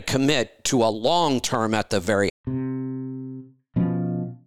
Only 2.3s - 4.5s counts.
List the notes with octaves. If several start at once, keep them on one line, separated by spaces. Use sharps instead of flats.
C3
B2 F3 C#4